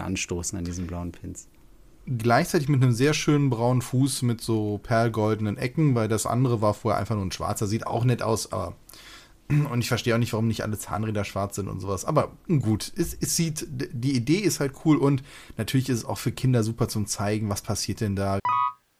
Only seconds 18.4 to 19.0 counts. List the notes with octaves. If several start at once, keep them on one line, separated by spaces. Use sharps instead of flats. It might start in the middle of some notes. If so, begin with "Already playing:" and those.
B5 C#6 D#6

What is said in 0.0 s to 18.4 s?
anstoßen an diesen blauen Pins. Gleichzeitig mit einem sehr schönen braunen Fuß mit so perlgoldenen Ecken, weil das andere war vorher einfach nur ein schwarzer. Sieht auch nett aus, aber. Und ich verstehe auch nicht, warum nicht alle Zahnräder schwarz sind und sowas. Aber gut, es, es sieht, die Idee ist halt cool und natürlich ist es auch für Kinder super zum Zeigen, was passiert denn da.